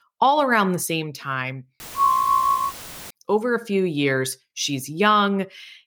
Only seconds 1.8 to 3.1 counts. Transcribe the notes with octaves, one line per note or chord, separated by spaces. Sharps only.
C6 C#6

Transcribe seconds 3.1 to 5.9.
Over a few years she's young.